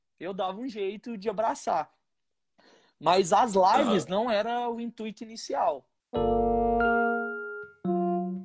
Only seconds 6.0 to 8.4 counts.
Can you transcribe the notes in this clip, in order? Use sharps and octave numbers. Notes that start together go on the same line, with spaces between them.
G1 A#3 A4 D5
G#4 F6
F#3 F4